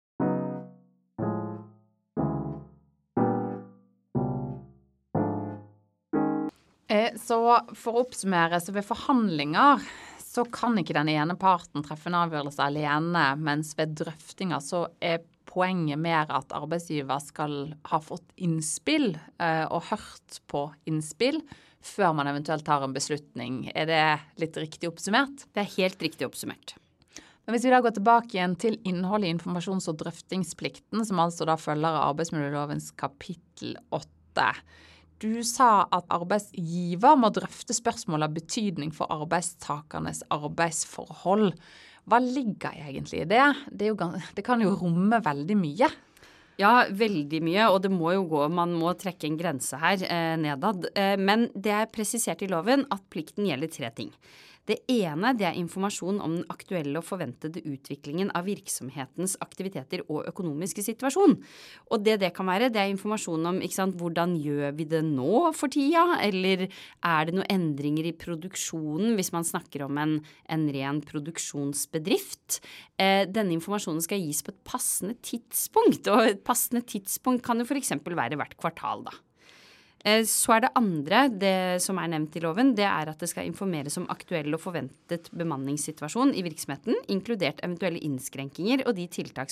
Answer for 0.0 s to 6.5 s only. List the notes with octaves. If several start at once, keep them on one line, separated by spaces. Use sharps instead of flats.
C#3 F#3 B3 D#4
A2 F3 G#3
D2 C#3 E3 G#3
A#2 G3 B3 D4
C#2 B2 G3
G#2 F3 A3 D4
D#3 G#3 C#4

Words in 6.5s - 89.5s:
Eh, så for å oppsummere, så ved forhandlinger så kan ikke den ene parten treffe en avgjørelse alene, mens ved drøftinger så er poenget mer at arbeidsgiver skal ha fått innspill eh, og hørt på innspill før man eventuelt tar en beslutning. Er det litt riktig oppsummert? Det er helt riktig oppsummert. Men hvis vi da går tilbake igjen til innholdet i informasjons- og drøftingsplikten, som altså da følger av arbeidsmiljølovens kapittel 8. Du sa at arbeidsgiver må drøfte spørsmål av betydning for arbeidstakernes arbeidsforhold. Hva ligger egentlig i det? Det, jo, det kan jo romme veldig mye. Ja, veldig mye, og det må jo gå, man må trekke en grense her eh, nedad. Eh, men det er presisert i loven at plikten gjelder tre ting. Det ene det er informasjon om den aktuelle og forventede utviklingen av virksomhetens aktiviteter og økonomiske situasjon. Og det det kan være, det er informasjon om ikke sant, hvordan gjør vi det nå for tida, eller er det noen endringer i produksjonen hvis man snakker om en, en ren produksjonsbedrift. Eh, denne informasjonen skal gis på et passende tidspunkt, og et passende tidspunkt kan jo f.eks. være hvert kvartal, da. Eh, så er det andre, det som er nevnt i loven, det er at det skal informeres om aktuell og forventet bemanningssituasjon i virksomheten, inkludert eventuelle innskrenkinger og de tiltak